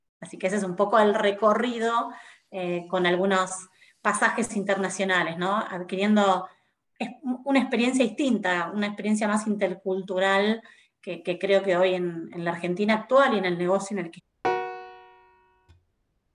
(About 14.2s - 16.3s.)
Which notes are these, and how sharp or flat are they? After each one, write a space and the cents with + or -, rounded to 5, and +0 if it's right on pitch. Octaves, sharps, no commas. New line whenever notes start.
F#4 +0 A#4 +35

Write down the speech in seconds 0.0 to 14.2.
Así que ese es un poco el recorrido eh, con algunos pasajes internacionales, ¿no? Adquiriendo una experiencia distinta, una experiencia más intercultural que, creo que hoy en, la Argentina actual y en el negocio en el que